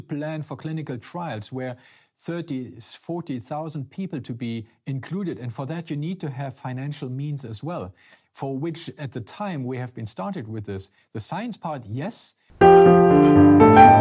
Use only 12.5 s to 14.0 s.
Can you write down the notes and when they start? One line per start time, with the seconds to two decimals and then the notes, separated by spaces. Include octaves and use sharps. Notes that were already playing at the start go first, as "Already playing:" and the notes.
12.61 F3 G4
12.86 F3
13.10 D3
13.36 G2
13.60 A2 A4
13.76 G5
13.85 A2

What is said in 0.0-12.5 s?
plan for clinical trials where 30, 40,000 people to be included. And for that, you need to have financial means as well, for which at the time we have been started with this. The science part, yes,